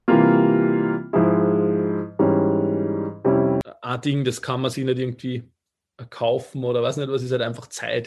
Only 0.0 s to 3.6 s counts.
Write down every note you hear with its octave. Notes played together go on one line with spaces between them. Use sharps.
C3 E3 G3 A#3 F4
G#2 F3 G#3 E4 G#4
G#2 E3 G3 C#4
F2 C3 G3 C#4 E4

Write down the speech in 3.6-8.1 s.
ein Ding, das kann man sich nicht irgendwie kaufen oder weiß nicht was, ist halt einfach Zeit.